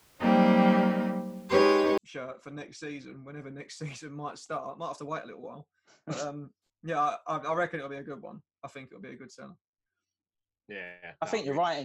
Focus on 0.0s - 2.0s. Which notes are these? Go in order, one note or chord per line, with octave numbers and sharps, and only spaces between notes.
F#3 G3 A#3 C4 D#4
G#3 D#4 G4 B4 C#5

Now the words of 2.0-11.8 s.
shirt for next season, whenever next season might start, might have to wait a little while. But, um, Yeah, I, I I reckon it'll be a good one. I think it'll be a good seller. Yeah. I think you're right